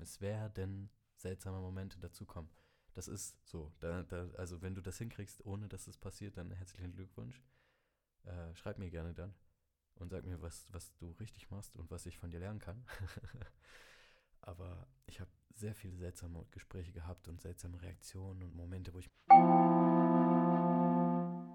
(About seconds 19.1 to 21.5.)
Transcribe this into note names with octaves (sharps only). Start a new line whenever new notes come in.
F3 B3 E4 G5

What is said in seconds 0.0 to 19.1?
Es werden seltsame Momente dazukommen. Das ist so. Da, da, also, wenn du das hinkriegst, ohne dass es passiert, dann herzlichen Glückwunsch. Äh, schreib mir gerne dann. und sag mir, was, was du richtig machst und was ich von dir lernen kann. Aber ich habe sehr viele seltsame Gespräche gehabt und seltsame Reaktionen und Momente, wo ich